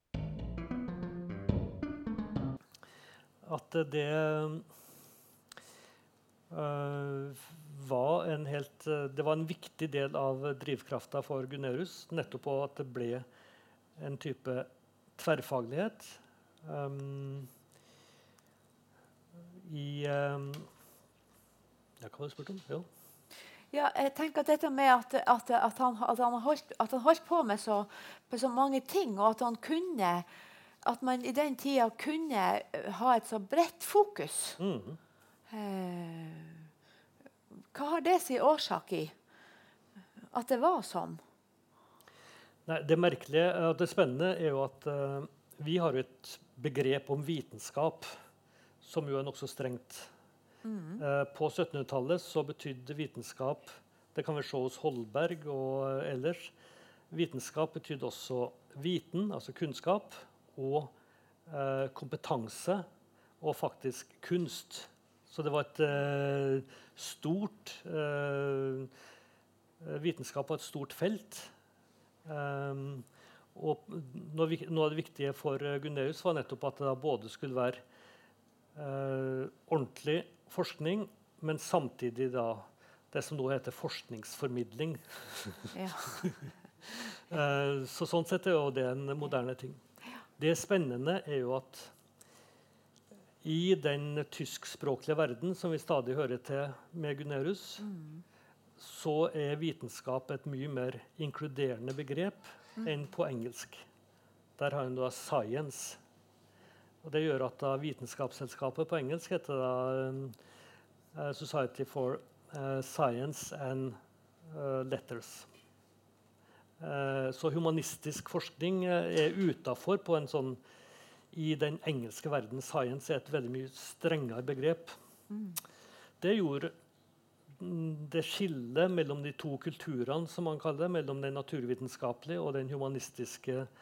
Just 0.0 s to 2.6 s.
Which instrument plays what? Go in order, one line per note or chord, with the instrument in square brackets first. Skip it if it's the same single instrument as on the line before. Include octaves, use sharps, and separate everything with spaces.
[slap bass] G#1
A#1
E3
B3
F3
F3
G2
F#2
D4
A3
G#3
C3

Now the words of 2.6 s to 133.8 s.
at det uh, var en helt Det var en viktig del av drivkrafta for Gunnerus, nettopp at det ble en type tverrfaglighet. Um, I um, ja, Hva var det du spurte om? Jo. Ja, jeg tenker at dette med at, at, at, han, at, han holdt, at han holdt på med så, med så mange ting, og at han kunne At man i den tida kunne eh, ha et så bredt fokus. Mhm. Eh, hva har det sin årsak i? At det var sånn? Nei, det merkelige og det spennende er jo at uh, vi har et begrep om vitenskap som jo er nokså strengt. Mm. på 1700-tallet så betydde vitenskap Det kan vi se hos Holberg og eh, ellers. Vitenskap betydde også viten, altså kunnskap, og eh, kompetanse og faktisk kunst. Så det var et eh, stort eh, Vitenskap var et stort felt. Um, og noe, noe av det viktige for uh, Gunneus var nettopp at det både skulle være eh, ordentlig forskning, men samtidig da det som nå heter forskningsformidling. Ja. Eh, så sånn sett er jo det en moderne ting. Det spennende er jo at i den tyskspråklige verden som vi stadig hører til med Gunnerus, så er vitenskap et mye mer inkluderende begrep enn på engelsk. Der har en da 'science'. Og Det gjør at da Vitenskapsselskapet på engelsk heter da um, eh, 'Society for eh, Science and eh, Letters'. Så humanistisk forskning er utafor på en sånn I den engelske verden science er et veldig mye strengere begrep. Det gjorde mm, det skillet mellom de to kulturene som man kaller det, mellom den naturvitenskapelige og den humanistiske